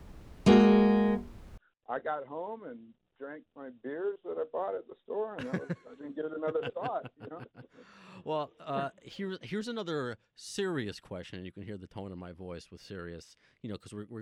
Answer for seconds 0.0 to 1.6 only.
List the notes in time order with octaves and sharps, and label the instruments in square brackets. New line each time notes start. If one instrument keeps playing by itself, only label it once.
[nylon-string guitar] G#3 A#3 F#4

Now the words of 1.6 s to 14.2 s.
I got home and drank my beers that I bought at the store, and I, was, I didn't give it another thought. You know. Well, uh, here's here's another serious question. You can hear the tone of my voice with serious, you know, because we're we're